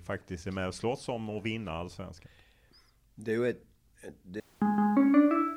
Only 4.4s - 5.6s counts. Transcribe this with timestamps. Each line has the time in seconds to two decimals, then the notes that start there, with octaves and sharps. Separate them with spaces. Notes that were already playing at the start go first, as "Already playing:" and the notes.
4.62 G#3
4.78 G#3
4.97 C#4
5.14 D4
5.31 E4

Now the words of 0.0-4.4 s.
faktiskt är med och slåss om att vinna allsvenskan? Det är ju ett, det